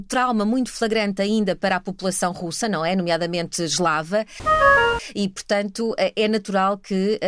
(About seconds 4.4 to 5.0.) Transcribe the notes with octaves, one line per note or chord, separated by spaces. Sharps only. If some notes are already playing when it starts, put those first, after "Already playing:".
D#5
C#5
A#4